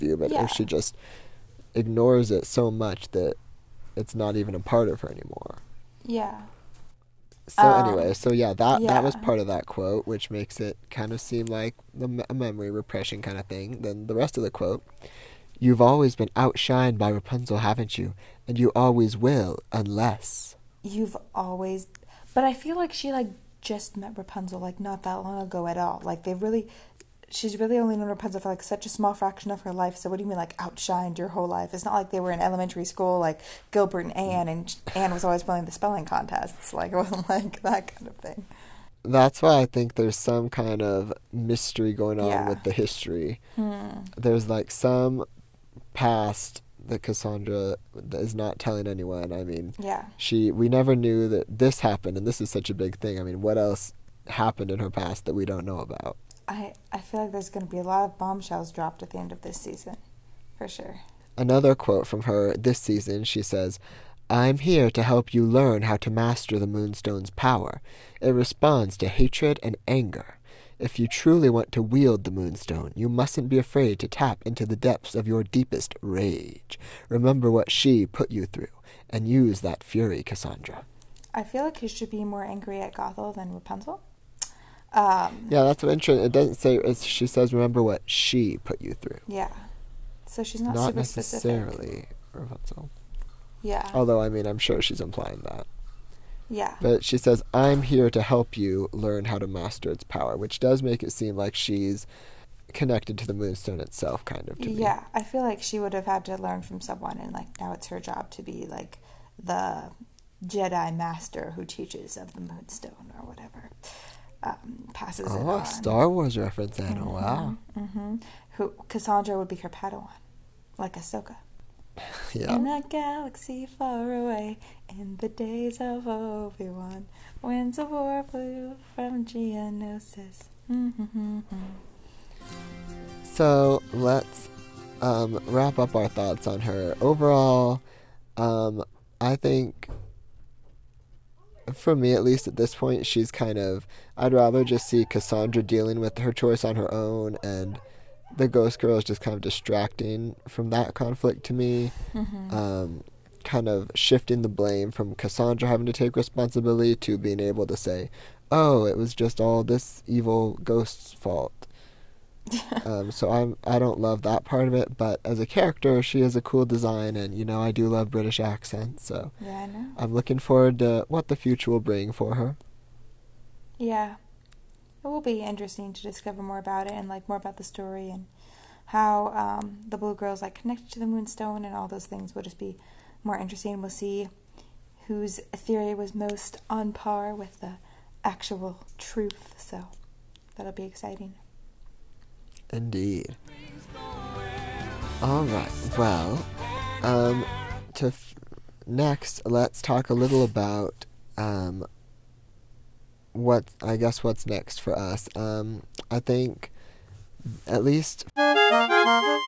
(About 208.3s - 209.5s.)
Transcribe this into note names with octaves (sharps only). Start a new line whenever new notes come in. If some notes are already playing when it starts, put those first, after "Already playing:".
D4 G#5
G#4 F5
A#3 D#5
F5
F4 G#4 G5
G#5
A#3 C6
D4 G#4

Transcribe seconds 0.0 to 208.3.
view, but Yeah. she just ignores it so much that it's not even a part of her anymore. yeah, So Um, anyway, so yeah, that that was part of that quote, which makes it kind of seem like a memory repression kind of thing. Then the rest of the quote, "You've always been outshined by Rapunzel, haven't you? And you always will, unless." you've always. But I feel like she like just met Rapunzel like not that long ago at all. Like they really, she's really only known Rapunzel for like such a small fraction of her life. So what do you mean like outshined your whole life? It's not like they were in elementary school like Gilbert and Anne, and Anne was always winning the spelling contests. Like it wasn't like that kind of thing. That's why I think there's some kind of mystery going on Yeah. with the history. Hmm. There's like some past that Cassandra is not telling anyone. I mean, Yeah. she we never knew that this happened, and this is such a big thing. I mean, what else happened in her past that we don't know about? I, I feel like there's going to be a lot of bombshells dropped at the end of this season, for sure. Another quote from her this season, she says, I'm here to help you learn how to master the Moonstone's power. It responds to hatred and anger. If you truly want to wield the Moonstone, you mustn't be afraid to tap into the depths of your deepest rage. Remember what she put you through, and use that fury, Cassandra. I feel like you should be more angry at Gothel than Rapunzel. Um, Yeah, that's what interesting. It doesn't say, it's, she says, remember what she put you through. yeah. So she's not, Not super specific. necessarily Rapunzel. Yeah. Although, I mean, I'm sure she's implying that. Yeah. But she says, I'm here to help you learn how to master its power, which does make it seem like she's connected to the moonstone itself, kind of, to me. Yeah, I feel like she would have had to learn from someone, and like now it's her job to be like the Jedi master who teaches of the Moonstone or whatever. Um, passes it Oh, on. a Star Wars reference, Anna. Wow. hmm Who Cassandra would be her Padawan, like Ahsoka. Yeah. In a galaxy far away, in the days of Obi Wan, winds of war blew from Geonosis. Mm-hmm. So let's um, wrap up our thoughts on her. Overall, um, I think, for me at least at this point, she's kind of. I'd rather just see Cassandra dealing with her choice on her own, and the Ghost Girl is just kind of distracting from that conflict to me. Um, kind of shifting the blame from Cassandra having to take responsibility to being able to say, oh, it was just all this evil ghost's fault. um, so I'm I don't love that part of it, but as a character, she has a cool design, and you know I do love British accents, so Yeah, I know. I'm looking forward to what the future will bring for her. Yeah. It will be interesting to discover more about it and like more about the story and how um, the blue girls like connected to the moonstone and all those things will just be more interesting. We'll see whose theory was most on par with the actual truth. So that'll be exciting. Indeed. All right. Well, um, to f- next, let's talk a little about um, what I guess what's next for us. Um, I think, at least